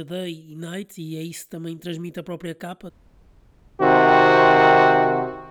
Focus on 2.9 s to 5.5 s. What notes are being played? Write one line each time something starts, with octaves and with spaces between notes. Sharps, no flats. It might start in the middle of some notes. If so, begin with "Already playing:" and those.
C3 D#3 C4 F#4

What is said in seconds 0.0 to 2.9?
Day e Night, e é isso que também transmite a própria capa,